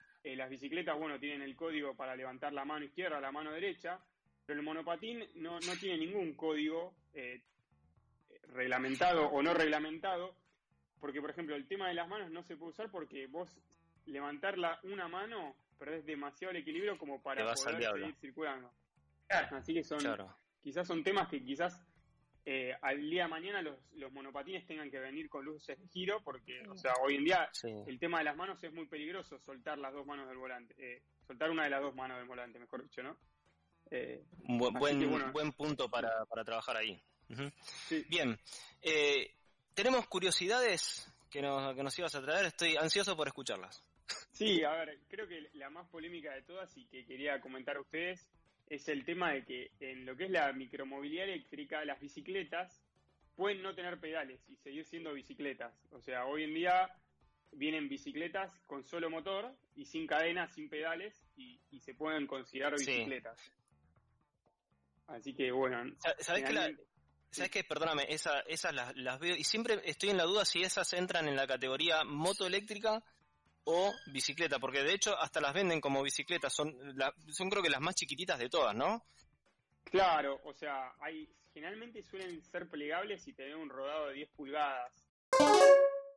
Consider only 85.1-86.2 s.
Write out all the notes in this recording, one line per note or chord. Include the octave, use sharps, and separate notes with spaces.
C5
D4
G#4
F#4
C#5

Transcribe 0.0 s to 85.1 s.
eh, las bicicletas, bueno, tienen el código para levantar la mano izquierda, la mano derecha, pero el monopatín no, no tiene ningún código eh, reglamentado o no reglamentado, porque, por ejemplo, el tema de las manos no se puede usar porque vos levantarla una mano perdés demasiado el equilibrio como para poder seguir circulando. Así que son, quizás son temas que quizás eh, al día de mañana los, los, monopatines tengan que venir con luces de giro, porque, o sea, hoy en día el tema de las manos es muy peligroso, soltar las dos manos del volante, eh, soltar una de las dos manos del volante, mejor dicho, ¿no? Eh, buen, buen, buen, punto para, para trabajar ahí. Bien, tenemos curiosidades que nos, que nos ibas a traer, estoy ansioso por escucharlas. Sí, a ver, creo que la más polémica de todas y que quería comentar a ustedes es el tema de que en lo que es la micromovilidad eléctrica, las bicicletas pueden no tener pedales y seguir siendo bicicletas. O sea, hoy en día vienen bicicletas con solo motor y sin cadenas, sin pedales y, se pueden considerar bicicletas. Así que bueno. ¿Sabes qué? ¿Sabes qué? Perdóname, esa, esas las, las, veo y siempre estoy en la duda si esas entran en la categoría moto eléctrica o bicicleta, porque de hecho hasta las venden como bicicletas, son, son creo que las más chiquititas de todas, ¿no? Claro, o sea, hay generalmente suelen ser plegables y tener un rodado de 10 pulgadas.